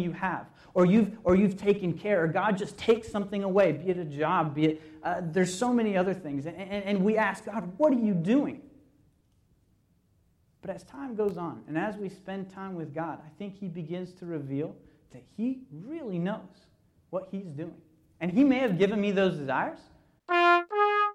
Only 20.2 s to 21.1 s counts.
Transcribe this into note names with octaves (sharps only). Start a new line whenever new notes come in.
F4
G#4